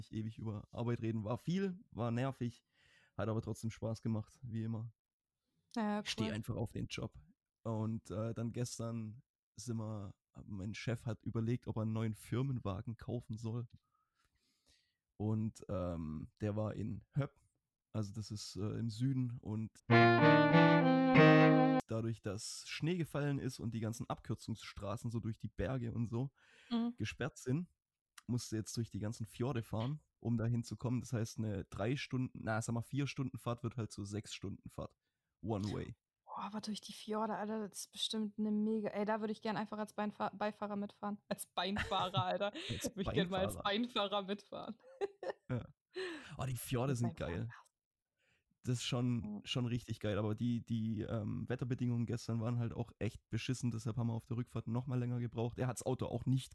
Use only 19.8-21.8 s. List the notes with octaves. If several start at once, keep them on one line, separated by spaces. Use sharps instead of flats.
A#2 F4
D#3 D4
E3 D4
C4
D#3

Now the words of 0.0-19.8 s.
nicht ewig über Arbeit reden. War viel, war nervig, hat aber trotzdem Spaß gemacht, wie immer. Ja, cool. einfach auf den Job. Und äh, dann gestern sind wir, mein Chef hat überlegt, ob er einen neuen Firmenwagen kaufen soll. Und ähm, der war in Höpp, also das ist äh, im Süden. Und